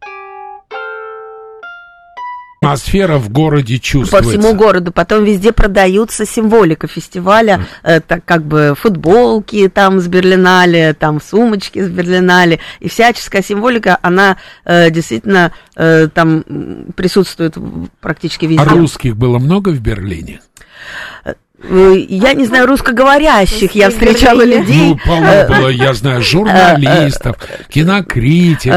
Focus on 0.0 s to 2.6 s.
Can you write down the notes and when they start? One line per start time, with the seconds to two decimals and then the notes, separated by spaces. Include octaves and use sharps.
0.02 G4 G#5
0.71 A4 C5 G5 F6
1.63 F5
2.17 B5